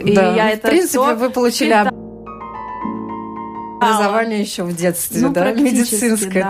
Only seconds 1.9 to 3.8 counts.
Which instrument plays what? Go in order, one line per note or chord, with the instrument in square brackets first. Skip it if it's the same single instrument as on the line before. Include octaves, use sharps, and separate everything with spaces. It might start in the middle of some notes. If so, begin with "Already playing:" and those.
Already playing: [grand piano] A1 A2 F3 A#3
C#6 D#6
A#5 C6
A5 B5
A5 B5
A2 F#3 A3 C#4 E4 A#5 C6
A#5 C6
A#5 C6
A#5 C6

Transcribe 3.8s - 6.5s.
образование еще в детстве, ну, да, медицинское, да.